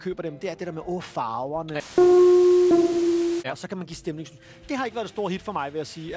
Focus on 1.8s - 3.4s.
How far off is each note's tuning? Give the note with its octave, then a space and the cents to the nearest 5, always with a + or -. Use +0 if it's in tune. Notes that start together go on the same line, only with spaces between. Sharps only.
F4 +45
F4 -40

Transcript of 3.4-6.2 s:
ja. og så kan man give stemning. Det har ikke været et stort hit for mig, vil jeg sige.